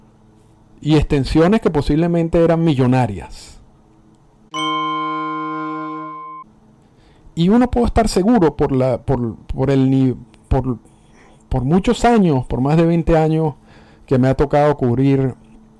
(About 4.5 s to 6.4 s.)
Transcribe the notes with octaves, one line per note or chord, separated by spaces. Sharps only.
D#3 C6 C#7 G7